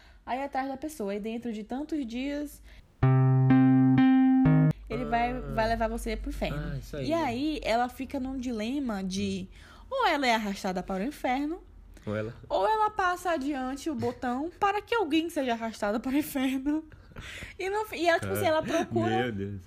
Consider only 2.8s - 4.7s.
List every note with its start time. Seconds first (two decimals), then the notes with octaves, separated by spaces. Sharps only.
3.03 C3
3.50 C4
3.98 C4
4.45 D#3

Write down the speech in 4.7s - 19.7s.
ele vai, vai levar você pro inferno. Ah, aí. E aí, ela fica num dilema de ou ela é arrastada para o inferno, Com ela. ou ela passa adiante o botão para que alguém seja arrastado para o inferno. E, fi- e ela, tipo assim, ela procura.